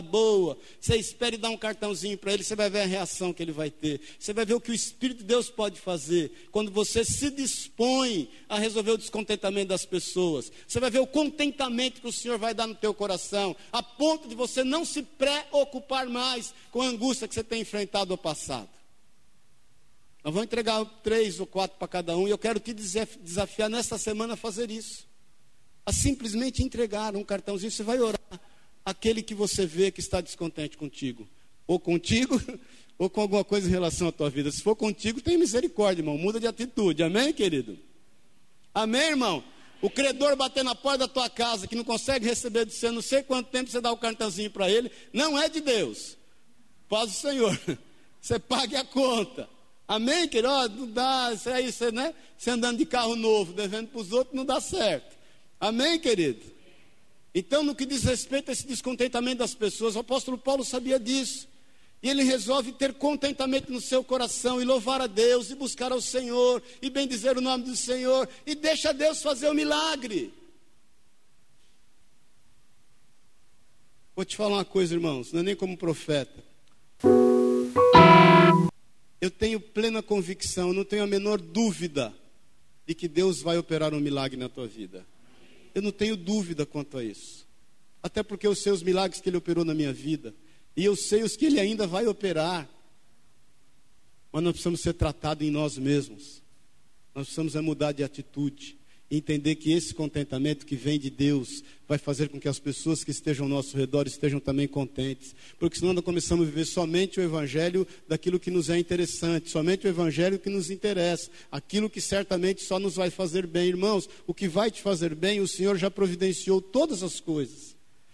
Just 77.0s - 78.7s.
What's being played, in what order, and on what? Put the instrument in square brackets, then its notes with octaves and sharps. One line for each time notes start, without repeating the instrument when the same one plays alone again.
[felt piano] B3 F#4 G#4
B4 C#6
[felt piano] E3 F#3 [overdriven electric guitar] F4 E5 [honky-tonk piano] B5